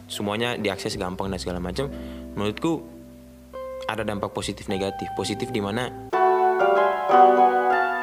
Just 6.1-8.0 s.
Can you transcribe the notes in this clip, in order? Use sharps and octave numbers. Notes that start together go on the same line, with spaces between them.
A3 F#4 A5 B5
G3 F5
E5 G#5 C6
G3 B3 F#4
B4 G#5
F5 A5